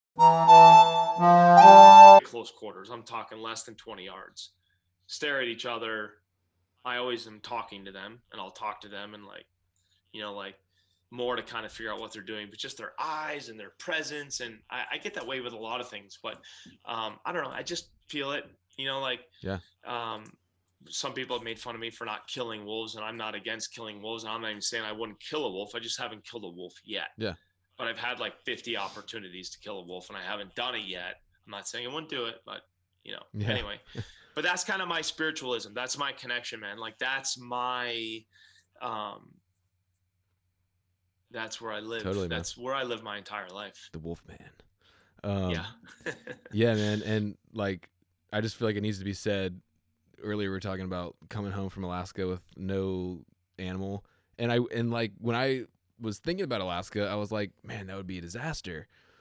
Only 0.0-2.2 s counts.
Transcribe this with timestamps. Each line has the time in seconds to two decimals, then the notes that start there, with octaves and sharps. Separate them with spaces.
0.18 E3 A#5
0.47 E3 A5
1.19 F3
1.56 G5
1.61 G3 A5